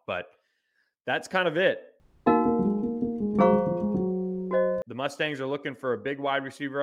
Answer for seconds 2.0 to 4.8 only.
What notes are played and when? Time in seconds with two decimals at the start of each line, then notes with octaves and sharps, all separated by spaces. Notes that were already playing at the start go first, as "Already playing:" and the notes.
2.26 A#3 D#4 F#4 A#4 F5
2.45 A#3
2.59 F#3
2.65 G#3
2.83 A#3
3.02 A#3
3.20 G#3
3.34 G#3
3.38 F#3 G#4 C5 F5 A#5 C#6
3.47 G#3
3.53 F#3
3.66 F3
3.81 G#3
3.94 F#3
4.51 F#4 C5 D#5